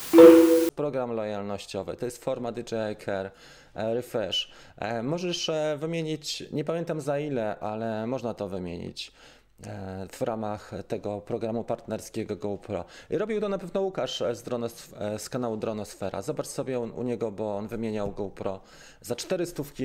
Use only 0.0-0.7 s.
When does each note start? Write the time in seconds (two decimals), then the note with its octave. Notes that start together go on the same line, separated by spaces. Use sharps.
0.13 E4
0.18 B4
0.23 F4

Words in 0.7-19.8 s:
program lojalnościowy, to jest forma DJI Care e, Refresh. E, możesz wymienić, nie pamiętam za ile, ale można to wymienić. E, w ramach tego programu partnerskiego GoPro. I robił to na pewno Łukasz z, Dronos, e, z kanału Dronosfera. Zobacz sobie u niego, bo on wymieniał GoPro za 400